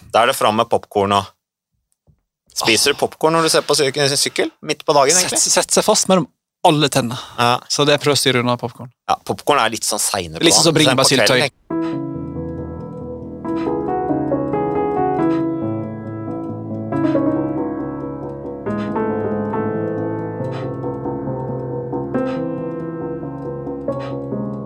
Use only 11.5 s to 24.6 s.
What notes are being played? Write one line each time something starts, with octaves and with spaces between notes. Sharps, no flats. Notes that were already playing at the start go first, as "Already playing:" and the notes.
E3 E4
C#3
E1
E2
E1
E1
E2
E1
C#2 E4
C#2 G#4
C#2 F#4
C#3 D#4
C#2 C#4
E3 G#4
C#2 G#4
C#3 F#4
E3 E4
E3
A2
A2
A2
A1
A1
A2
C#3 E4
D#4
C#2 C#4
D#4
C#2
C#2
C#2
C#2
C#2
C#2
A1 G#3
A1
A3
G#2
G#3
G#2
A1 A3
E3
A1
E3
C3
C#2
C#2
C#2
C3
C3
C#2
C#2
C#2 C4
E3
E3
E3
C#2
C#3
C#2
C#2
C3 C#4
C#2
C3 G#3